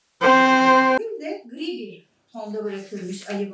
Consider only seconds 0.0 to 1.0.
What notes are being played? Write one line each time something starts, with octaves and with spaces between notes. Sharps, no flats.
C4 C5